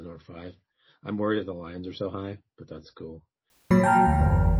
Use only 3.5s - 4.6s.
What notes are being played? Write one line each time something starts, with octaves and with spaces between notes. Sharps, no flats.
A#2 F3 F#3 C#5 B5
G5 A5 A#5 F6
D2
G1 E2